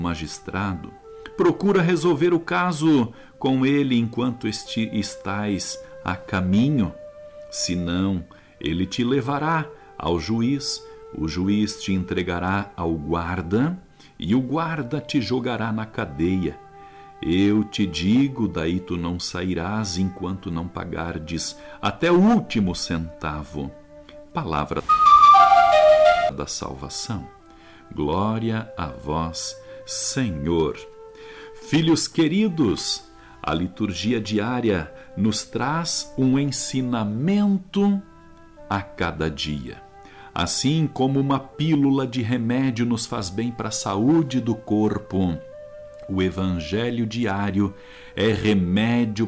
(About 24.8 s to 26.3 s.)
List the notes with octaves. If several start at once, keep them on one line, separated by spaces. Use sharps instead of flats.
D#6
D6
D6
G5
F5
G5
F5
D#5
D#5
F5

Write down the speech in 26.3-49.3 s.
da salvação. Glória a vós, Senhor. Filhos queridos, a liturgia diária nos traz um ensinamento a cada dia. Assim como uma pílula de remédio nos faz bem para a saúde do corpo, o Evangelho diário é remédio